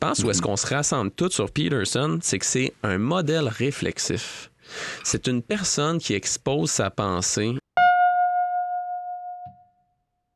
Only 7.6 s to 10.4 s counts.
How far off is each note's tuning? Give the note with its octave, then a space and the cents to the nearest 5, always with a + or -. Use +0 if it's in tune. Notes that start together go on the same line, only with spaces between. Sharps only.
F5 +45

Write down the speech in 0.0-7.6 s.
pense où est-ce qu'on se rassemble tous sur Peterson, c'est que c'est un modèle réflexif. C'est une personne qui expose sa pensée